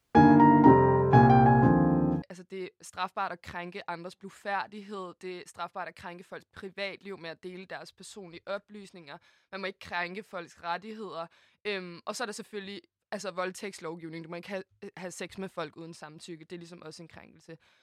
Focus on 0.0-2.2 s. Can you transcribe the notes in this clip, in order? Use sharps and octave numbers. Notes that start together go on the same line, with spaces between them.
G1 G2 D#3 A#3 G#5
A#5
F2 C3 G3 C4 A#5
C2 A#2 G3 C4 G#5
G5
G#5
D#2 D3 F3 C4